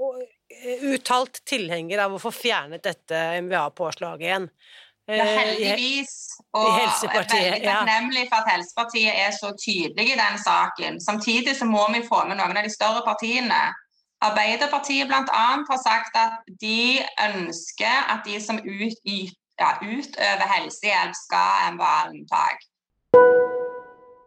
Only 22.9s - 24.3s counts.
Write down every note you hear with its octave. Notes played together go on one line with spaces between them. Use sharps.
B4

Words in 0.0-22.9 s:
uttalt tilhenger av å få fjernet dette MVA-påslaget igjen. Ja, eh, heldigvis. Og jeg er veldig takknemlig for at Helsepartiet er så tydelig i den saken. Samtidig så må vi få med noen av de større partiene. Arbeiderpartiet bl.a. har sagt at de ønsker at de som ut, ja, utøver helsehjelp, skal ha MVA-unntak.